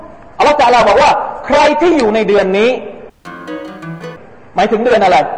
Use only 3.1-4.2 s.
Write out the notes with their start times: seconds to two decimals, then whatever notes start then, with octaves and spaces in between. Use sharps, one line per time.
3.25 F2 A2
3.47 D#4 B4 C#5
3.65 F#3 G3
3.82 E3
4.01 A3 B3 B4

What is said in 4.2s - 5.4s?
หมายถึงเดือนอะไร